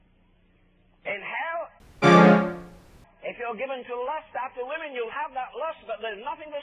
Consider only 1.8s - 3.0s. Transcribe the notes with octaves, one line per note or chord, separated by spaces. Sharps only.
D3 F3 G#3 C#4 D6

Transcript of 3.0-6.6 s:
if you're given to lust after women, you'll have that lust, but there's nothing to